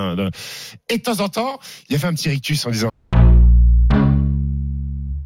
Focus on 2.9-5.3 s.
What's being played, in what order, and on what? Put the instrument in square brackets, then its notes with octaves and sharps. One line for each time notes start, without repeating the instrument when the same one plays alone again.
[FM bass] A#1
C#2